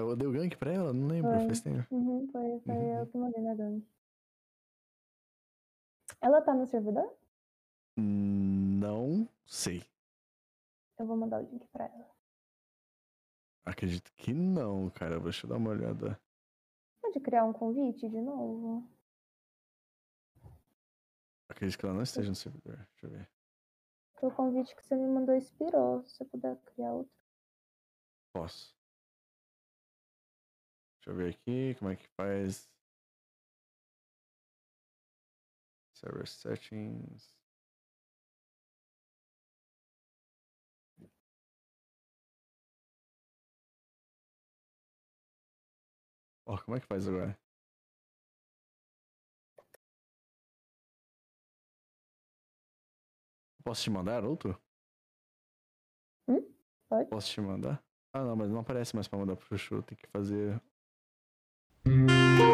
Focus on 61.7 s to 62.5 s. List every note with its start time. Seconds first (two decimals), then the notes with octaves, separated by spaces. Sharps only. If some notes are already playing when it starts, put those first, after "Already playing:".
61.86 C3
62.08 F4
62.36 F#4 A#4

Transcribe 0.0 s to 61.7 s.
Eu dei o gank pra ela? Não lembro, Foi. faz tempo. Uhum, foi foi Uhum. eu que mandei na gangue. Ela tá no servidor? Não sei. Eu vou mandar o link pra ela. Acredito que não, cara. Deixa eu dar uma olhada. Pode criar um convite de novo? Acredito que ela não esteja no servidor. Deixa eu ver. O convite que você me mandou expirou. Se você puder criar outro. Posso. Deixa eu ver aqui como é que faz. Server settings. Ó, como é que faz agora? Posso te mandar outro? Pode? Posso te mandar? Ah, não, mas não aparece mais pra mandar pro Chuchu. Tem que fazer.